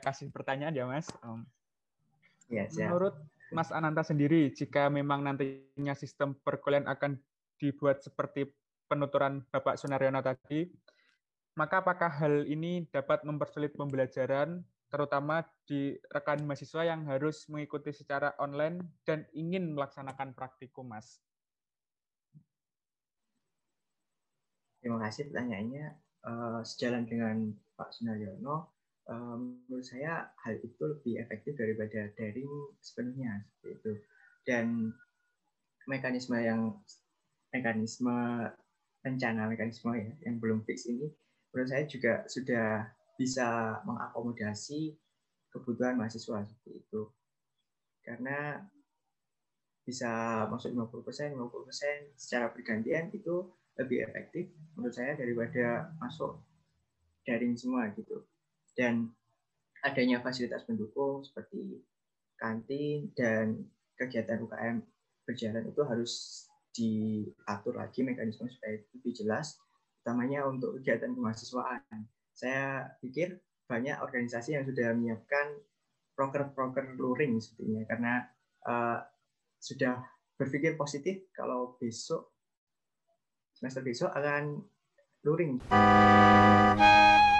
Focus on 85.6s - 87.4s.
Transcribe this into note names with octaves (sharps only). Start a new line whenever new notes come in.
G#2 B3 G4 B5
D#4 G#5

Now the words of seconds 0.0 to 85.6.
kasih pertanyaan ya Mas. Um, ya, Menurut Mas Ananta sendiri, jika memang nantinya sistem perkuliahan akan dibuat seperti penuturan Bapak Sunaryono tadi, maka apakah hal ini dapat mempersulit pembelajaran terutama di rekan mahasiswa yang harus mengikuti secara online dan ingin melaksanakan praktikum, Mas? Terima kasih pertanyaannya. Uh, sejalan dengan Pak Sunaryono, uh, menurut saya hal itu lebih efektif daripada daring sepenuhnya seperti itu. Dan mekanisme yang mekanisme rencana mekanisme ya yang belum fix ini menurut saya juga sudah bisa mengakomodasi kebutuhan mahasiswa seperti itu. Karena bisa masuk 50%, 50% secara bergantian itu lebih efektif menurut saya daripada masuk daring semua gitu. Dan adanya fasilitas pendukung seperti kantin dan kegiatan UKM berjalan itu harus diatur lagi mekanisme supaya lebih jelas, utamanya untuk kegiatan kemahasiswaan. Saya pikir banyak organisasi yang sudah menyiapkan proker-proker luring sepertinya karena uh, sudah berpikir positif kalau besok semester besok akan luring